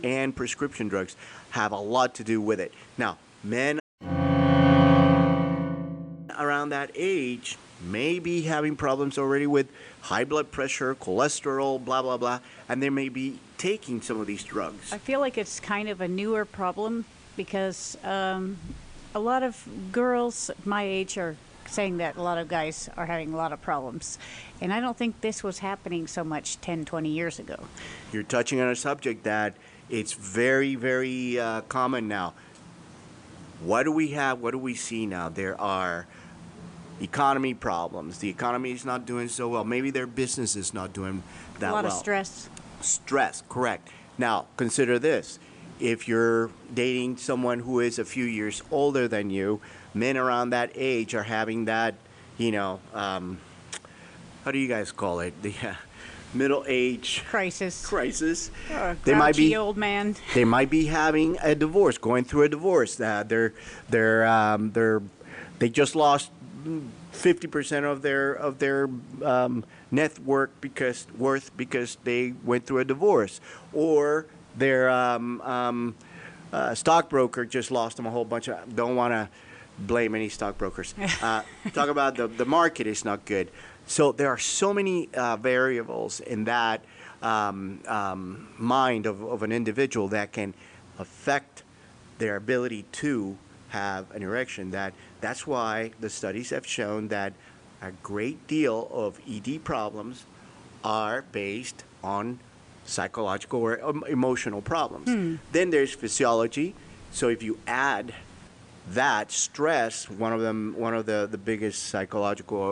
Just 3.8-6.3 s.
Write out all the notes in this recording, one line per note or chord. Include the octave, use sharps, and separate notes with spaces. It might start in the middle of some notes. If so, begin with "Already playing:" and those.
F2 C#3 E3